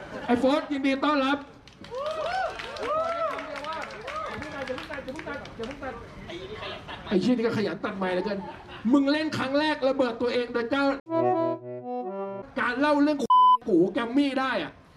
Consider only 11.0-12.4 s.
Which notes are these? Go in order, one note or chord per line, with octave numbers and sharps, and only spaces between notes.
B2 E4
F#4
B2 E4
B2
B3
G3 F#4
G4
B2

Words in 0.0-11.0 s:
ไอ้โฟสยินดีต้อนรับไอ้ชี่ยนี่ก็ขยันตัดไม้แล้วกันมึงเล่นครั้งแรกระเบิดตัวเองโดยเจ้า